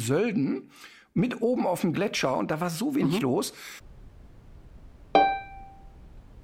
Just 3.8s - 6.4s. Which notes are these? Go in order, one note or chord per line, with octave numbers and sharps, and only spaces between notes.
G5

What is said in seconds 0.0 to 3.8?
Sölden mit oben auf dem Gletscher und da war so wenig los.